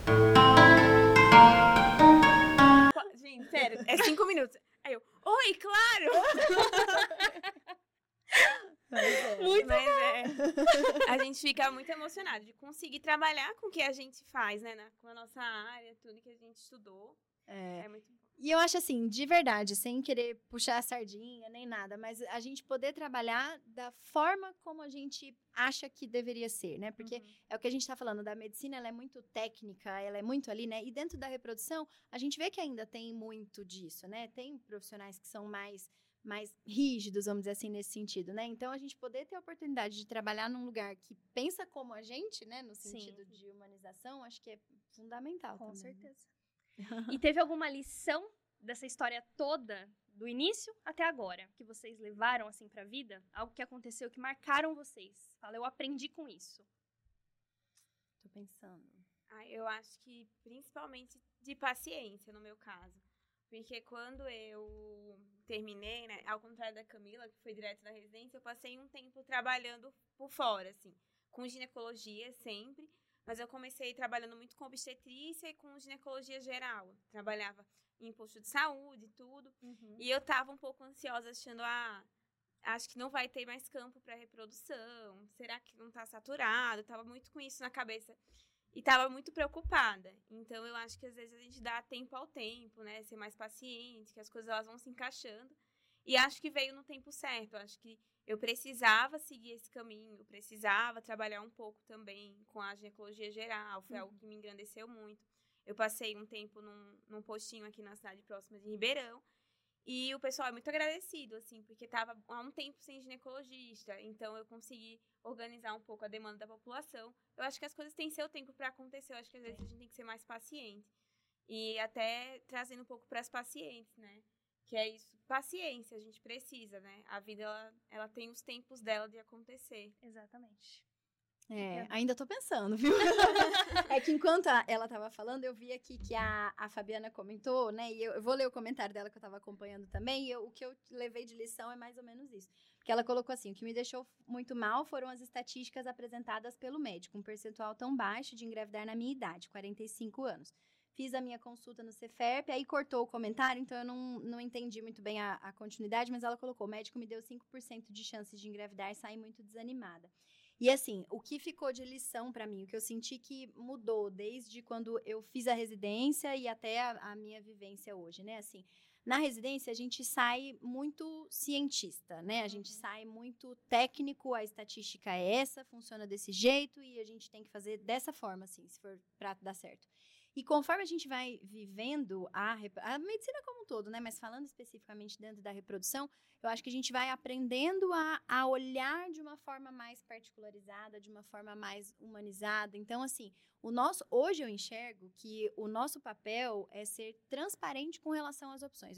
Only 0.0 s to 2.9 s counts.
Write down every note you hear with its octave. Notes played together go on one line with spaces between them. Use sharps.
A2
C4
E4
A4
C5
A#3
G5
D#4
C#5
C#4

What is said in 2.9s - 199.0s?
Gente, sério, é cinco minutos. Aí eu, oi, claro! É. Muito Mas é. A gente fica muito emocionado de conseguir trabalhar com o que a gente faz, né? Na, com a nossa área, tudo que a gente estudou. É, é muito bom. E eu acho assim, de verdade, sem querer puxar a sardinha nem nada, mas a gente poder trabalhar da forma como a gente acha que deveria ser, né? Porque uhum. é o que a gente está falando, da medicina, ela é muito técnica, ela é muito ali, né? E dentro da reprodução, a gente vê que ainda tem muito disso, né? Tem profissionais que são mais mais rígidos, vamos dizer assim, nesse sentido, né? Então, a gente poder ter a oportunidade de trabalhar num lugar que pensa como a gente, né? No sentido Sim. de humanização, acho que é fundamental Com também. Né? certeza. e teve alguma lição dessa história toda, do início até agora, que vocês levaram, assim, pra vida? Algo que aconteceu, que marcaram vocês? Fala, eu aprendi com isso. Tô pensando. Ah, eu acho que, principalmente, de paciência, no meu caso porque quando eu terminei, né, ao contrário da Camila, que foi direto da residência, eu passei um tempo trabalhando por fora, assim, com ginecologia sempre, mas eu comecei trabalhando muito com obstetrícia e com ginecologia geral. Trabalhava em posto de saúde e tudo. Uhum. E eu tava um pouco ansiosa, achando, ah, acho que não vai ter mais campo para reprodução. Será que não tá saturado? Eu tava muito com isso na cabeça. E estava muito preocupada. Então, eu acho que às vezes a gente dá tempo ao tempo, né? Ser mais paciente, que as coisas elas vão se encaixando. E acho que veio no tempo certo. Acho que eu precisava seguir esse caminho, precisava trabalhar um pouco também com a ginecologia geral. Foi uhum. algo que me engrandeceu muito. Eu passei um tempo num, num postinho aqui na cidade próxima de Ribeirão. E o pessoal é muito agradecido, assim, porque estava há um tempo sem ginecologista. Então, eu consegui organizar um pouco a demanda da população. Eu acho que as coisas têm seu tempo para acontecer. Eu acho que às vezes a gente tem que ser mais paciente. E até trazendo um pouco para as pacientes, né? Que é isso, paciência, a gente precisa, né? A vida, ela, ela tem os tempos dela de acontecer. Exatamente. É, ainda tô pensando, viu? é que enquanto ela tava falando, eu vi aqui que a, a Fabiana comentou, né? E eu, eu vou ler o comentário dela que eu tava acompanhando também. E eu, o que eu levei de lição é mais ou menos isso. Porque ela colocou assim: o que me deixou muito mal foram as estatísticas apresentadas pelo médico, um percentual tão baixo de engravidar na minha idade, 45 anos. Fiz a minha consulta no Ceferp, aí cortou o comentário, então eu não, não entendi muito bem a, a continuidade, mas ela colocou: o médico me deu 5% de chances de engravidar e saí muito desanimada. E assim, o que ficou de lição para mim, o que eu senti que mudou desde quando eu fiz a residência e até a, a minha vivência hoje, né? Assim, Na residência, a gente sai muito cientista, né? A gente sai muito técnico, a estatística é essa, funciona desse jeito e a gente tem que fazer dessa forma, assim, se for para dar certo. E conforme a gente vai vivendo a, a medicina como um todo, né? Mas falando especificamente dentro da reprodução, eu acho que a gente vai aprendendo a, a olhar de uma forma mais particularizada, de uma forma mais humanizada. Então, assim, o nosso. Hoje eu enxergo que o nosso papel é ser transparente com relação às opções.